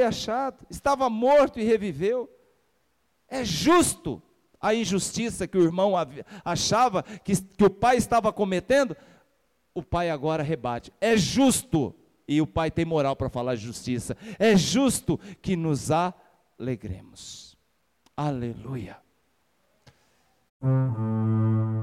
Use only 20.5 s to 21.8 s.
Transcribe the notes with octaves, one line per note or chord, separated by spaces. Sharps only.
C3
A2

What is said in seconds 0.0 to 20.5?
achado, estava morto e reviveu. É justo a injustiça que o irmão achava que, que o pai estava cometendo, o pai agora rebate. É justo, e o pai tem moral para falar justiça, é justo que nos alegremos. Aleluia.